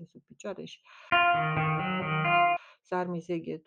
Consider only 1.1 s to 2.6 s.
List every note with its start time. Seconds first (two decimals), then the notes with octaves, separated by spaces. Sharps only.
1.12 F4
1.34 D#3
1.57 D#3
1.79 F#3
2.02 D#3
2.25 F4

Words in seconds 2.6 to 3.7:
s-ar miseghet